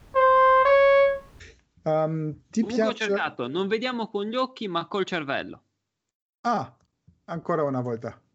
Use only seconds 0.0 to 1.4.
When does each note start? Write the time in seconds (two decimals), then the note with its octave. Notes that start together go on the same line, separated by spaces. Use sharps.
0.16 C5
0.65 C#5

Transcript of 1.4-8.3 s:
Um, ti Comunque ho piace? cercato, non vediamo con gli occhi ma col cervello. Ah, ancora una volta,